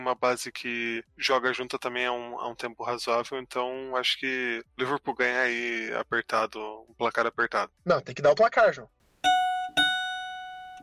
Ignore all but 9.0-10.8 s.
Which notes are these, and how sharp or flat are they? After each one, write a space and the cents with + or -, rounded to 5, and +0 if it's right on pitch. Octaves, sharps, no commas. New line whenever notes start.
F#5 -10
F#5 +0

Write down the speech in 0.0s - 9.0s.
uma base que joga junto também há um, há um tempo razoável, então acho que Liverpool ganha aí apertado, um placar apertado. Não, tem que dar o placar, João.